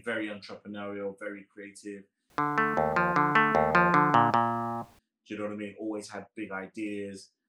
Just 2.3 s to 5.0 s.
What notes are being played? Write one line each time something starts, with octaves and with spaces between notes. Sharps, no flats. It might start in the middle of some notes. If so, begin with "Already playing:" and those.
D3
A3
D#2
F3
D3
A3
D#2
F3
D3
A#2
A#2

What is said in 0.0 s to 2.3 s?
Very entrepreneurial, very creative.